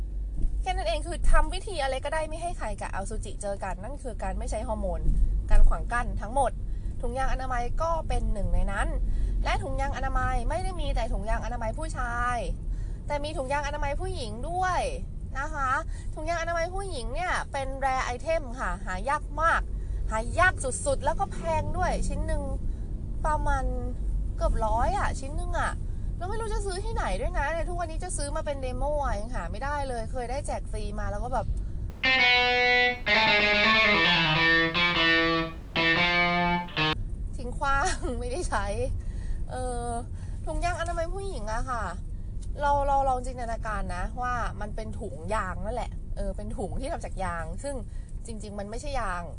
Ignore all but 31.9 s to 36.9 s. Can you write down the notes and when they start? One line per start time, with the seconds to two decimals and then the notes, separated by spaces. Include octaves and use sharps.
32.05 C4
32.20 B3
33.08 G#3
33.14 A3
33.27 G#3
33.40 G#3
33.54 G#3
33.64 A3
33.74 A3
33.84 G#3
33.94 E3
34.05 F3
34.15 E3
34.25 D#3
34.35 E3
34.76 F3
34.96 E3
35.77 E3
35.97 F3
36.78 D#3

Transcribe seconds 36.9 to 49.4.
ทิ้งคว้างไม่ได้ใช้เออถุงยางอนามัยผู้หญิงอะค่ะเราเราลองจินตนาการนะ ว่ามันเป็นถุงยางนั่นแหละเออเป็นถุงที่ทำจากยาง ซึ่งจริง ๆ มันไม่ใช่ยาง